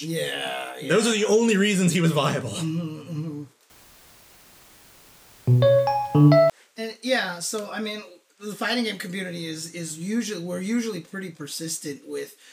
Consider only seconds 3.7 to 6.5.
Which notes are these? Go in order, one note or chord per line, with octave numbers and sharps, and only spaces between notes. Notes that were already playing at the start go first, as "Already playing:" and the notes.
B2
C#5
G#5
D3
E5